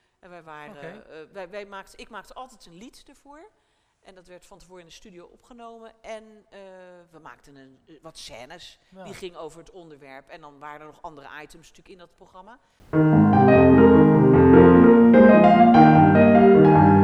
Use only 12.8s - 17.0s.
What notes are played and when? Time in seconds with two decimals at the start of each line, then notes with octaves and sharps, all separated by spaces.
12.93 D#3
13.13 G#2
13.33 C3 G5
13.48 D#5
13.53 F2
13.73 G#3 A#4
13.94 D#3
14.14 C3
14.33 F2
14.53 F3 A#4
14.74 A#2
14.84 A#4
14.94 A#2
15.14 G#3 C5
15.29 F3 D#5
15.44 F5
15.54 A#2
15.60 F5
15.74 D#3 G5
15.95 G2 G5
16.15 A#3 D#5
16.35 G3 F5
16.55 D#3
16.65 G#5
16.75 G2